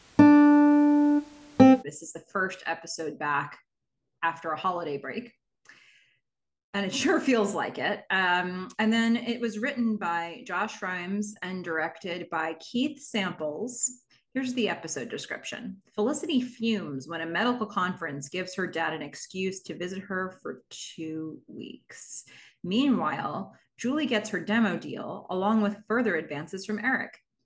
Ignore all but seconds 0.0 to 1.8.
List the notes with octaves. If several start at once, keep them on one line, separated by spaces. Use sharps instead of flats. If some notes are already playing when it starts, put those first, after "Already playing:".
D4
C4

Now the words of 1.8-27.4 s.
This is the first episode back after a holiday break and it sure feels like it. Um, and then it was written by Josh Reims and directed by Keith Samples. Here's the episode description Felicity fumes when a medical conference gives her dad an excuse to visit her for two weeks. Meanwhile, Julie gets her demo deal along with further advances from Eric.